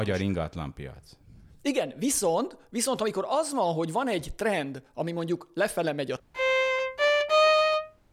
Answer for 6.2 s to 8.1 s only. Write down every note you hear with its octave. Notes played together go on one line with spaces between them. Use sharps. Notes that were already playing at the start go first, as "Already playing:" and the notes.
C5
D5
D#5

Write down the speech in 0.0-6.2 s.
Magyar ingatlanpiac. Igen, viszont, viszont amikor az van, hogy van egy trend, ami mondjuk lefele megy a